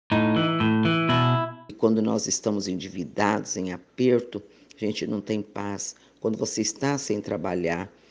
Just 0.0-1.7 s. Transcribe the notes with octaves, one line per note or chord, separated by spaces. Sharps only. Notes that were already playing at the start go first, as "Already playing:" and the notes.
A2 D#4
E3
A2
E3
B2 E4